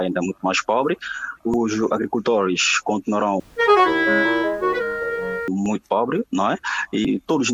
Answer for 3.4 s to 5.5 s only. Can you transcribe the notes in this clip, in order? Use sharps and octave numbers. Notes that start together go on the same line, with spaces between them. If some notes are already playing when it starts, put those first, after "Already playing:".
A#4
G#4
F#4
D#2 E4
C#3 G#3
A#2
G#3
D#2 F#4
B4
D#3 G#3 A#4
C#2
C#3 F#3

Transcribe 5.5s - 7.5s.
muito pobres, não é? E todos os